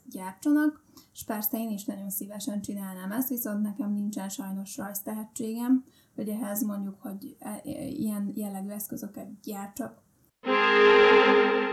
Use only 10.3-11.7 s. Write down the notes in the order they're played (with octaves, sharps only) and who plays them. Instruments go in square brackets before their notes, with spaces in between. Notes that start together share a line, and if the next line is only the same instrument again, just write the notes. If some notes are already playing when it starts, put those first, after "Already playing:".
[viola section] G#3 C4 G#4 A#4 A5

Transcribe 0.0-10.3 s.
gyártsanak, és persze én is nagyon szívesen csinálnám ezt, viszont nekem nincsen sajnos rajztehetségem, hogy ehhez mondjuk, hogy e, e, ilyen jellegű eszközöket gyártsak,